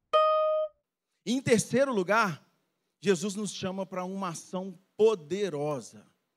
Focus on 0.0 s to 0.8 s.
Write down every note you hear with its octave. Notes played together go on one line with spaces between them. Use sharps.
D#5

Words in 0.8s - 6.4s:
E em terceiro lugar, Jesus nos chama para uma ação poderosa.